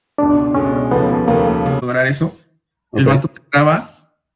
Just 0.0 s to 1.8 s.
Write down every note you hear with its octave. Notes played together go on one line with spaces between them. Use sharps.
C#2 B2 G#3 D4
C#2 B2 G#3 C#4
D#2 C#3 F3 A3 B3
D#2 C#3 F3 A3 A#3
C#3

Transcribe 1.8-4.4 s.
a durar eso, el vato te graba.